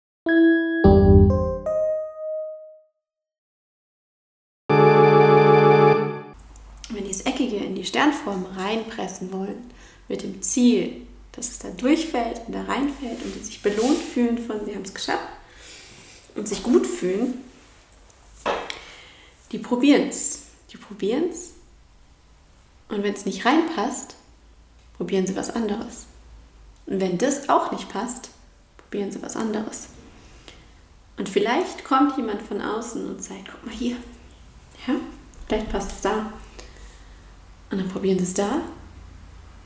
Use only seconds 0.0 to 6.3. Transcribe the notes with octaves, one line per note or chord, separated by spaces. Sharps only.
E4 G#6
G1 E2 G2 D4 G4
C5
D#5
D3 G#3 F#4 G#4 A4 D6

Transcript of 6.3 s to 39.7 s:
Wenn die das Eckige in die Sternform reinpressen wollen, mit dem Ziel, dass es da durchfällt und da reinfällt und die sich belohnt fühlen von, sie haben es geschafft und sich gut fühlen, die probieren es. Die probieren es. Und wenn es nicht reinpasst, probieren sie was anderes. Und wenn das auch nicht passt, probieren sie was anderes. Und vielleicht kommt jemand von außen und sagt, guck mal hier, ja, vielleicht passt es da. Und dann probieren sie es da.